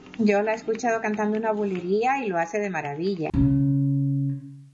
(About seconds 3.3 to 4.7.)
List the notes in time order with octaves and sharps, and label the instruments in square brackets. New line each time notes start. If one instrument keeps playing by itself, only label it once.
[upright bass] C#3